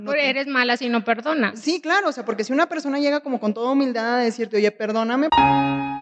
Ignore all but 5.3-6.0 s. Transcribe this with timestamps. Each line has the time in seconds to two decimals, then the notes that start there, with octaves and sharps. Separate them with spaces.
5.32 A#5
5.37 C#3 G#5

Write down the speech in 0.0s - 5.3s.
No eres mala si no perdonas. Sí, claro. O sea, porque si una persona llega como con toda humildad a decirte, oye, perdóname,